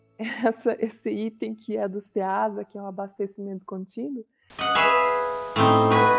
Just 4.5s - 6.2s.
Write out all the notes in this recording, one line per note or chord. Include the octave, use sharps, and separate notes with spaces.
D#5 F#5
G#4 B4 C#5 E5 F5 G#5
A2 C4 D#4
F#4 B4 G#5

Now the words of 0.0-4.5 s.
essa, esse item que é do Ceasa, que é um abastecimento contínuo,